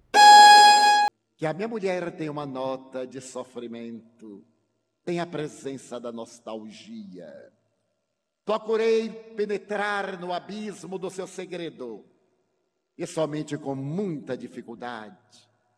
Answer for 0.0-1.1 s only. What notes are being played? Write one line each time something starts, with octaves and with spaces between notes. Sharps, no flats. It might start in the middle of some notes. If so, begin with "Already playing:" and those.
G#5